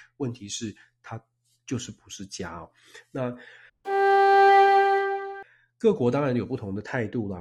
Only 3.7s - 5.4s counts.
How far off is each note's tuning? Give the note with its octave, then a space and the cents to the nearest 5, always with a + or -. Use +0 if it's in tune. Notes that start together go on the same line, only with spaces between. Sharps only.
G4 +10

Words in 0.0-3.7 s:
问题是，它就是不是家哦。那